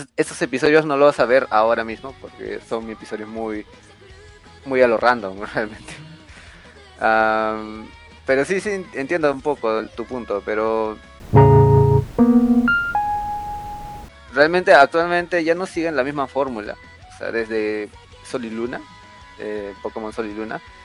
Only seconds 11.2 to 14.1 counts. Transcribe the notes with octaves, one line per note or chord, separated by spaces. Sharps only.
E2 A2 C#3 G#4 A#5
A#3 B3
F6
G#5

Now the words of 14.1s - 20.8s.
realmente actualmente ya no siguen la misma fórmula. O sea, desde Sol y Luna, eh, Pokémon Sol y Luna,